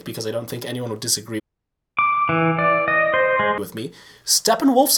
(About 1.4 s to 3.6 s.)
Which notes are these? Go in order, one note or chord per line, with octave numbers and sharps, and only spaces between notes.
D6
E3
D5
D#5
C5
G#3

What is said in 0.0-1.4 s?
because I don't think anyone would disagree